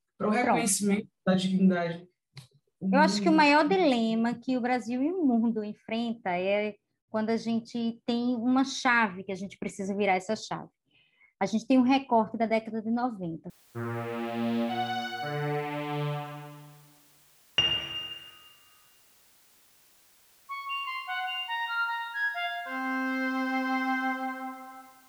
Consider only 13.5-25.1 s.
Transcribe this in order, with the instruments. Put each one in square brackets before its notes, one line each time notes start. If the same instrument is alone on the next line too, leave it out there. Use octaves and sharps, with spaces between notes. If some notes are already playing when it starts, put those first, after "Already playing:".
[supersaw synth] A#2
F#5
D3
[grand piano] F7
[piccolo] C#6
F7
C6
F#5
F7
A#5
F6
A#5
G#6
F5
[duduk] C4 [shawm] C5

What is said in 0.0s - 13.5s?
para o reconhecimento Pronto. da dignidade? Eu acho que o maior dilema que o Brasil e o mundo enfrenta é quando a gente tem uma chave que a gente precisa virar essa chave. A gente tem um recorte da década de 90.